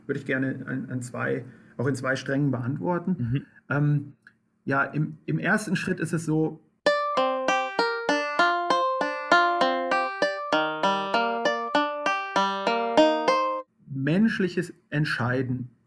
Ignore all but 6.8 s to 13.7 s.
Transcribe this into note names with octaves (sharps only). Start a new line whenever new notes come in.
D5
C4
G4
A#4
D4
F4
C5
D4
F4
C4
G4
D5
D#3
G3
A#3
D5
D4
G4
G3
A#3
D#4
C5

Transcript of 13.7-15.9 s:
menschliches Entscheiden